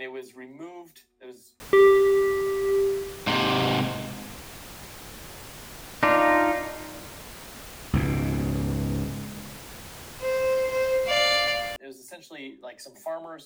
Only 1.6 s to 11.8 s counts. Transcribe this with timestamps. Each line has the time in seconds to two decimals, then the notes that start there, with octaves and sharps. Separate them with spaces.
1.73 G4
3.27 G#2 C3
6.03 D4 D#4 F4
7.93 C#2 G#2 B2
10.21 C5
10.71 C5
11.06 D5 F5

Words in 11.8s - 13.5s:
it was essentially like some farmers